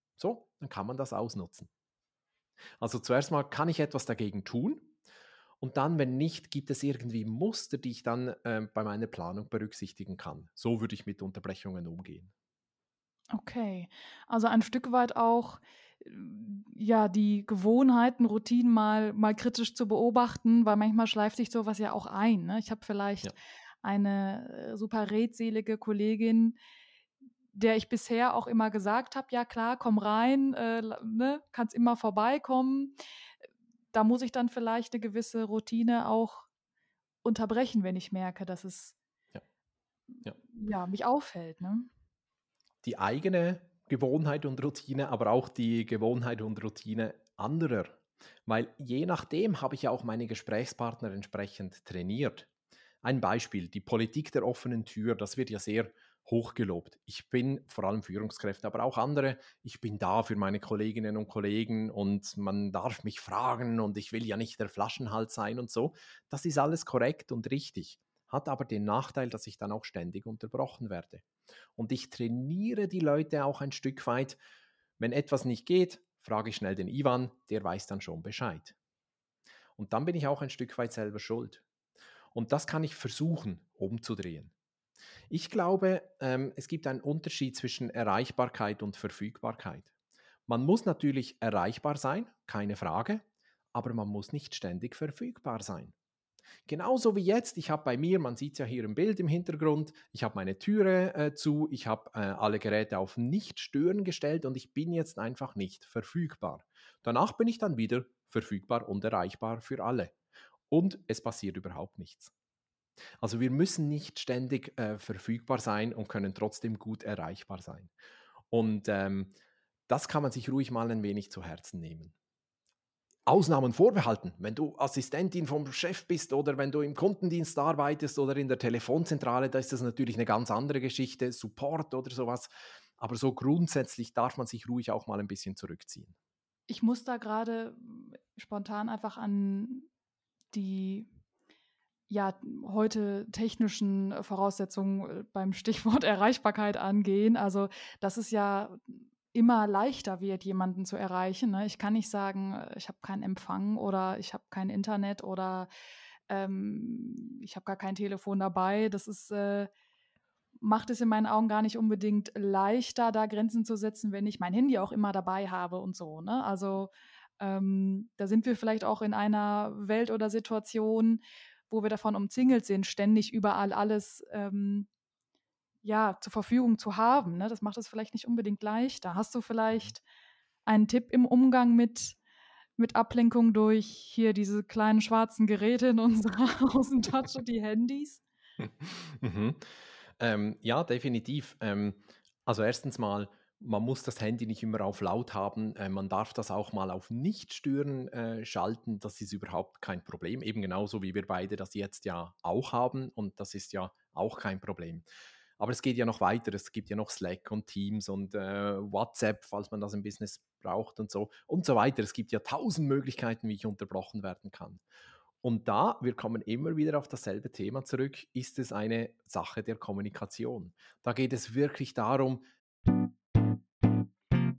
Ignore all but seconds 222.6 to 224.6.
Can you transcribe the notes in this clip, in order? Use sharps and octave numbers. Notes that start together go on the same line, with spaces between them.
A2 F#3 B3 D4
A2 F#3 B3 D4
A2 F#3 B3 D4
C3 F3 A#3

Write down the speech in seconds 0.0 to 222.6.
So, dann kann man das ausnutzen. Also zuerst mal kann ich etwas dagegen tun und dann, wenn nicht, gibt es irgendwie Muster, die ich dann äh, bei meiner Planung berücksichtigen kann. So würde ich mit Unterbrechungen umgehen. Okay, also ein Stück weit auch ja die Gewohnheiten, Routinen mal mal kritisch zu beobachten, weil manchmal schleift sich sowas ja auch ein. Ne? Ich habe vielleicht ja. eine äh, super redselige Kollegin, der ich bisher auch immer gesagt habe, ja klar, komm rein, äh, ne, kannst immer vorbeikommen. Da muss ich dann vielleicht eine gewisse Routine auch unterbrechen, wenn ich merke, dass es ja, ja. ja mich auffällt. Ne? Die eigene Gewohnheit und Routine, aber auch die Gewohnheit und Routine anderer. Weil je nachdem habe ich ja auch meine Gesprächspartner entsprechend trainiert. Ein Beispiel, die Politik der offenen Tür, das wird ja sehr hochgelobt. Ich bin vor allem Führungskräfte, aber auch andere. Ich bin da für meine Kolleginnen und Kollegen und man darf mich fragen und ich will ja nicht der Flaschenhals sein und so. Das ist alles korrekt und richtig. Hat aber den Nachteil, dass ich dann auch ständig unterbrochen werde. Und ich trainiere die Leute auch ein Stück weit. Wenn etwas nicht geht, frage ich schnell den Ivan, der weiß dann schon Bescheid. Und dann bin ich auch ein Stück weit selber schuld. Und das kann ich versuchen umzudrehen. Ich glaube, ähm, es gibt einen Unterschied zwischen Erreichbarkeit und Verfügbarkeit. Man muss natürlich erreichbar sein, keine Frage, aber man muss nicht ständig verfügbar sein. Genauso wie jetzt, ich habe bei mir, man sieht es ja hier im Bild im Hintergrund, ich habe meine Türe äh, zu, ich habe äh, alle Geräte auf Nicht-Stören gestellt und ich bin jetzt einfach nicht verfügbar. Danach bin ich dann wieder verfügbar und erreichbar für alle. Und es passiert überhaupt nichts. Also wir müssen nicht ständig äh, verfügbar sein und können trotzdem gut erreichbar sein. Und ähm, das kann man sich ruhig mal ein wenig zu Herzen nehmen. Ausnahmen vorbehalten. Wenn du Assistentin vom Chef bist oder wenn du im Kundendienst arbeitest oder in der Telefonzentrale, da ist das natürlich eine ganz andere Geschichte, Support oder sowas. Aber so grundsätzlich darf man sich ruhig auch mal ein bisschen zurückziehen. Ich muss da gerade spontan einfach an die ja heute technischen Voraussetzungen äh, beim Stichwort Erreichbarkeit angehen. Also dass es ja immer leichter wird, jemanden zu erreichen. Ne? Ich kann nicht sagen, äh, ich habe keinen Empfang oder ich habe kein Internet oder ähm, ich habe gar kein Telefon dabei. Das ist äh, macht es in meinen Augen gar nicht unbedingt leichter, da Grenzen zu setzen, wenn ich mein Handy auch immer dabei habe und so. Ne? Also ähm, da sind wir vielleicht auch in einer Welt oder Situation, wo wir davon umzingelt sind, ständig überall alles ähm, ja zur Verfügung zu haben. Ne? Das macht es vielleicht nicht unbedingt leichter. Hast du vielleicht einen Tipp im Umgang mit mit Ablenkung durch hier diese kleinen schwarzen Geräte in unserer Außentasche, die Handys? mhm. ähm, ja, definitiv. Ähm, Also erstens mal, man muss das Handy nicht immer auf laut haben. Äh, man darf das auch mal auf Nicht-Stören äh, schalten. Das ist überhaupt kein Problem. Eben genauso wie wir beide das jetzt ja auch haben. Und das ist ja auch kein Problem. Aber es geht ja noch weiter. Es gibt ja noch Slack und Teams und äh, WhatsApp, falls man das im Business braucht und so und so weiter. Es gibt ja tausend Möglichkeiten, wie ich unterbrochen werden kann. Und da, wir kommen immer wieder auf dasselbe Thema zurück, ist es eine Sache der Kommunikation. Da geht es wirklich darum,